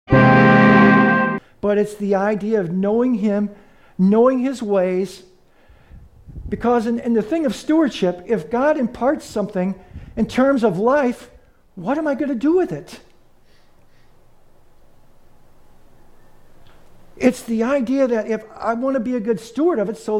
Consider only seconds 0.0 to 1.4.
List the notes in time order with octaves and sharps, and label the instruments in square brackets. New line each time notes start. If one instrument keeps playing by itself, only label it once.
[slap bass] C3 [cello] E3 G#3 [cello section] A#3 G4 [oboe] C5